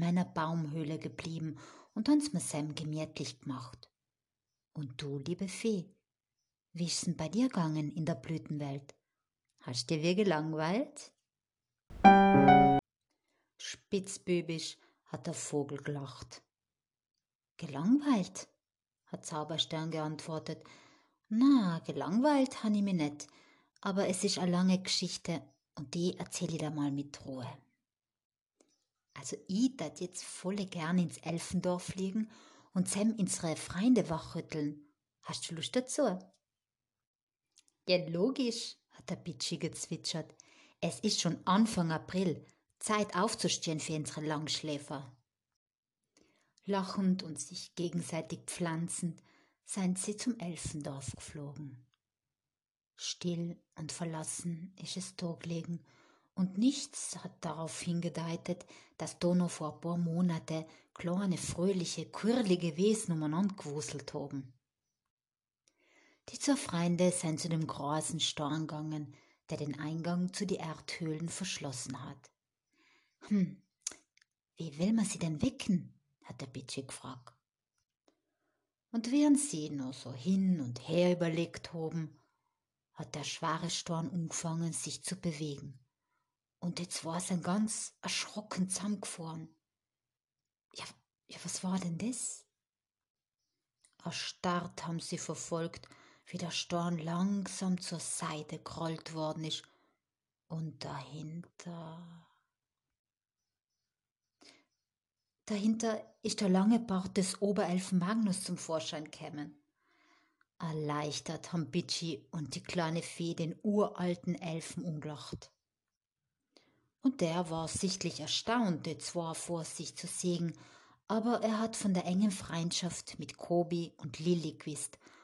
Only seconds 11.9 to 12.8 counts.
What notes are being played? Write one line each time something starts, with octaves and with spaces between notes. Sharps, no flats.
G3 G5
C#3
F#5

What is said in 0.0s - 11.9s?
meiner Baumhöhle geblieben und hans mir Sam gemütlich gemacht. Und du, liebe Fee, wie ist's denn bei dir gegangen in der Blütenwelt? Hast dir wie gelangweilt?